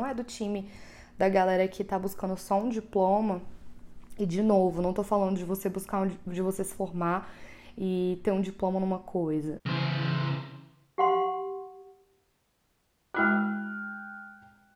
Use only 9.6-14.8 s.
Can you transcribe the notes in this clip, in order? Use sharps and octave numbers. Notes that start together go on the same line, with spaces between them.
C#3 E3 C5
G4 F#5 C6
G#3 E4 F#4 G5 F6 F#6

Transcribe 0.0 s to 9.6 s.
é do time da galera que tá buscando só um diploma, e de novo, não tô falando de você buscar um, de você se formar e ter um diploma numa coisa.